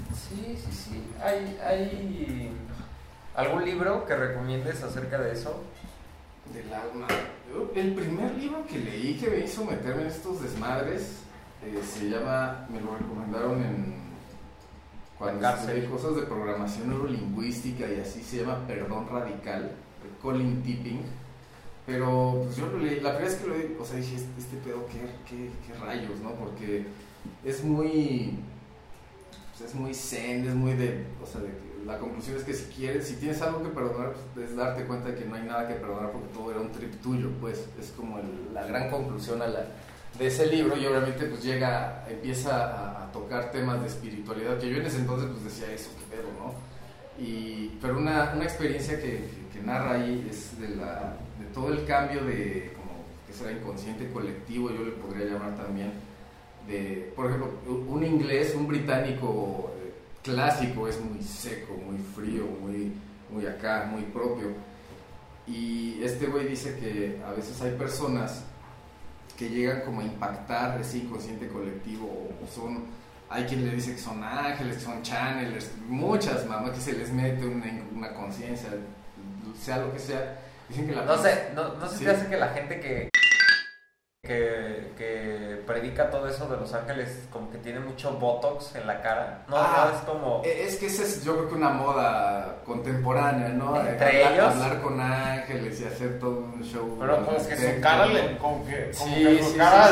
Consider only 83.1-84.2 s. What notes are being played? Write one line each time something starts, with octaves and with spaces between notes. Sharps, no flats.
B6
F7
B6
G6
G#6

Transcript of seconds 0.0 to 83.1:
Sí, sí, sí. ¿Hay, hay algún libro que recomiendes acerca de eso? Del alma. Yo, el primer libro que leí que me hizo meterme en estos desmadres eh, se llama, me lo recomendaron en cuando estudié cosas de programación neurolingüística y así se llama Perdón Radical, de Colin Tipping. Pero pues yo lo leí, la primera vez que lo leí, o sea, dije, este, este pedo, ¿qué, qué, qué rayos, no? Porque es muy, pues, es muy zen, es muy de, o sea, de que la conclusión es que si quieres, si tienes algo que perdonar, pues, es darte cuenta de que no hay nada que perdonar porque todo era un trip tuyo, pues es como la gran conclusión de ese libro y obviamente pues llega, empieza a, a tocar temas de espiritualidad, que yo en ese entonces pues decía eso, qué pedo, ¿no? Y, pero una, una experiencia que, narra ahí es de, la, de todo el cambio de, como que será inconsciente colectivo, yo le podría llamar también, de, por ejemplo, un inglés, un británico clásico es muy seco, muy frío, muy, muy acá, muy propio. Y este güey dice que a veces hay personas que llegan como a impactar ese inconsciente colectivo o, son hay quien le dice que son ángeles, que son channelers, muchas mamás que se les mete una conciencia, sea lo que sea. Dicen que la No sé, no, no sé si te hace que la gente que,